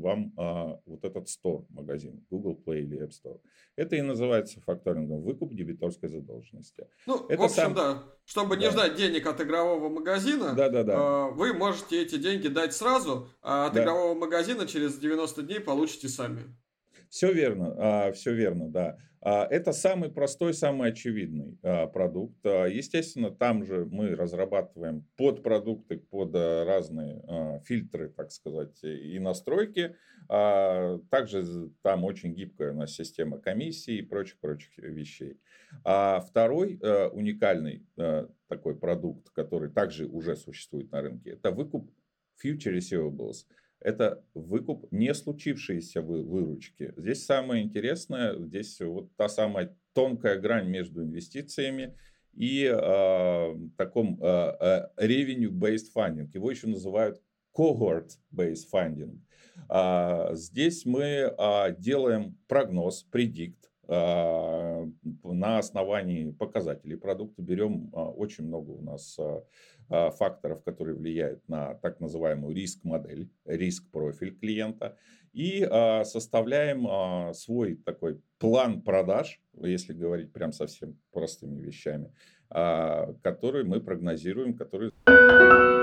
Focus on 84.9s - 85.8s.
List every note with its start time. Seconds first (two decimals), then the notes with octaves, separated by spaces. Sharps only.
85.07 B3 F#6
85.29 F#6
85.40 F#4
85.51 E6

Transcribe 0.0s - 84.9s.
вам а, вот этот store магазин, Google Play или App Store. Это и называется факторингом выкуп дебиторской задолженности. Ну, это в общем, сам... да, чтобы не да. ждать денег от игрового магазина, да, да, да. вы можете эти деньги дать сразу, а от да. игрового магазина через 90 дней получите сами. Все верно, а, все верно, да. А, это самый простой, самый очевидный а, продукт. Естественно, там же мы разрабатываем подпродукты под разные фильтры, так сказать, и настройки. Также там очень гибкая у нас система комиссии и прочих-прочих вещей. А второй уникальный такой продукт, который также уже существует на рынке, это выкуп Future Receivables– это выкуп не случившейся выручки. Здесь самое интересное, здесь вот та самая тонкая грань между инвестициями и э, таком э, revenue-based funding. Его еще называют cohort-based funding. А, здесь мы а, делаем прогноз, предикт, а, на основании показателей продукта берем а, очень много у нас а, факторов, которые влияют на так называемую риск-модель, риск-профиль клиента и составляем свой такой план продаж, если говорить прям совсем простыми вещами, который мы прогнозируем, который,